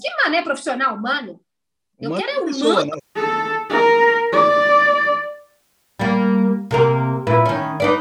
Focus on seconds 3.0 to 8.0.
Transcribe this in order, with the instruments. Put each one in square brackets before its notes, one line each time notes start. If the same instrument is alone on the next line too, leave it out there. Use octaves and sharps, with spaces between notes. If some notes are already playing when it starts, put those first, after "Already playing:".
[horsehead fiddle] A4
A#4
D5
[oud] G3 A#3
C3 A#3 A#4
A#2 E4 B4
D#3 C#4
D#4 B4 D5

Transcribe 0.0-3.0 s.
Que mané profissional humano? Eu humano quero é humano. Pessoa, né?